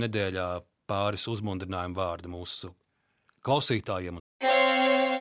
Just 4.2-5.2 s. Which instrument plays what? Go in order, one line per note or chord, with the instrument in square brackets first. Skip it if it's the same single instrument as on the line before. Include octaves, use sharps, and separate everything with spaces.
[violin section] C4 C#5 F5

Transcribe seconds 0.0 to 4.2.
nedēļā pāris uzmundrinājumu vārdu mūsu klausītājiem